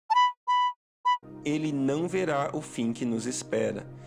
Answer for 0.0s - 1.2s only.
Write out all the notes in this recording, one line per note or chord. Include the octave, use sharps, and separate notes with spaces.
A5
B5
B5
B5